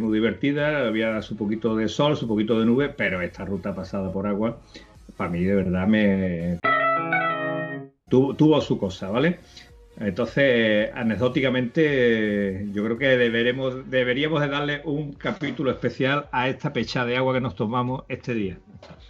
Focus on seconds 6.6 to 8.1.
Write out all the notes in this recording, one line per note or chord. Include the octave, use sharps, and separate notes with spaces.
C#3 E5
D#5
E5
E3
F#5
E5
C#3 D#5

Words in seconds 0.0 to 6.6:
muy divertida, había su poquito de sol, su poquito de nube, pero esta ruta pasada por agua, para mí de verdad me